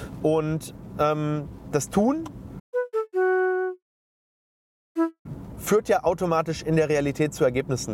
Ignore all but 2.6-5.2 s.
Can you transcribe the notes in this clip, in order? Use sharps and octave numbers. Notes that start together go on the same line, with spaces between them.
B4
A4
F#4
E4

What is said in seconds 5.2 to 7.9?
führt ja automatisch in der Realität zu Ergebnissen.